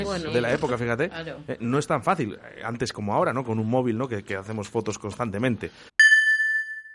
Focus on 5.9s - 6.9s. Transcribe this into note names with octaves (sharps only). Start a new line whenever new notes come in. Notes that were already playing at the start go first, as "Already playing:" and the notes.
A6